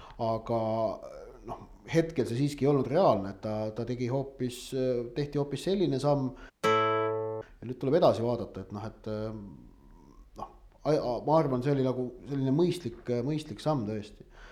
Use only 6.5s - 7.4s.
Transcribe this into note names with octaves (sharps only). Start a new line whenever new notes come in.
A2 E4